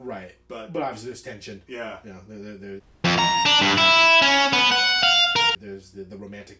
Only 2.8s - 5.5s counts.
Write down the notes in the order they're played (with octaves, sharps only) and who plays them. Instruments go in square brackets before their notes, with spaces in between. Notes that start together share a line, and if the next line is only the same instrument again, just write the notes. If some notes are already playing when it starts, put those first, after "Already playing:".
[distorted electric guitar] F2
A#5
D4
G2
E4
C#4
B3
F#5
F5
A#4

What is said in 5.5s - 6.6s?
there's the, the romantic